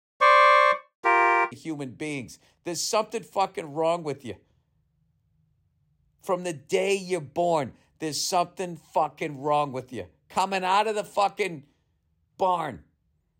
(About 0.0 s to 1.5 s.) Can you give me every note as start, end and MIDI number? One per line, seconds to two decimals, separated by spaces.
0.21 0.72 72
0.21 0.72 74
0.21 0.72 85
1.04 1.44 65
1.04 1.44 67
1.04 1.44 70